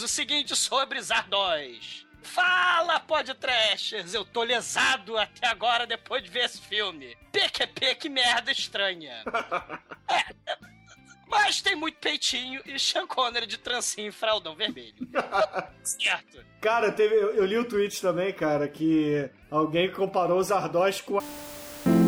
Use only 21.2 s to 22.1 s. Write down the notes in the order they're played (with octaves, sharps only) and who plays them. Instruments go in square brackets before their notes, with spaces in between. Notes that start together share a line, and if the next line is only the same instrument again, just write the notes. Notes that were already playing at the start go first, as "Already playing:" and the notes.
Already playing: [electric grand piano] D4
[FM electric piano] F3 A3 E4 [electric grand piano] C4